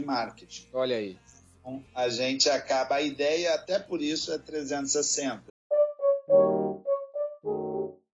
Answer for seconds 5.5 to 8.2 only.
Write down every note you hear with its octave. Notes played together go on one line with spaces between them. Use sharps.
D5
C#5
F#2 D#3 G3 A#3 C#5
C#5
D5
F#2 D#3 F#3 A3 G#4
G4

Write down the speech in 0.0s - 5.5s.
marketing. Olha aí. Então, a gente acaba, a ideia até por isso é 360.